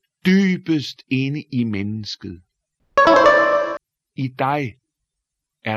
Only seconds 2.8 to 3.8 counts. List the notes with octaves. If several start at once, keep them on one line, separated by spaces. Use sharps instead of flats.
C#5
E4
C5
D5